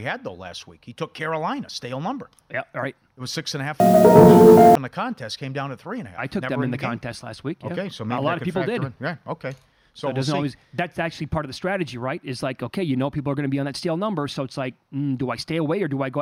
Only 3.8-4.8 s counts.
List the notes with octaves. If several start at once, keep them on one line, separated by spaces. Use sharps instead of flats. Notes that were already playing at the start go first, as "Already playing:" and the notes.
Already playing: A#2 F#3 A3 D#5 F5
D#5
A#4
F#2 F3 A#3 A4
A4
F5